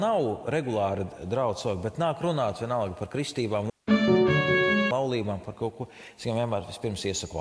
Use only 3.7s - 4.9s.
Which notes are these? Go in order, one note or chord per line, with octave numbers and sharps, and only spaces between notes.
A3 D5
F#3
D3 C#5
F#3
G#3